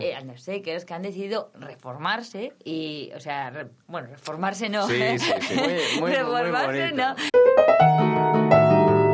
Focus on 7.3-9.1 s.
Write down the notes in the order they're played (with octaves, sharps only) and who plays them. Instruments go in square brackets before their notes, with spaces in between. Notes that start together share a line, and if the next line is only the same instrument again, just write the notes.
[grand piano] B4
C5
D#5
E5
[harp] D#3 [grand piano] F#5
[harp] A3 D#4 F#4
D#3
A3 D#4 F#4
[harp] A2 [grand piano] E5
[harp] G3 D#4
A2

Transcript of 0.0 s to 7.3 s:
Eh, Undershakers, que han decidido reformarse y, o sea, re- bueno, reformarse no. Sí, sí, sí. Muy- muy- reformarse no.